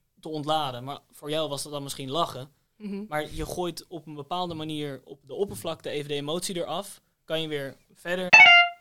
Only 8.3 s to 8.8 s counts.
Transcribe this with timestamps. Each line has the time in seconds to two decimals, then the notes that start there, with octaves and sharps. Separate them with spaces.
8.34 A5
8.40 F#5
8.46 F5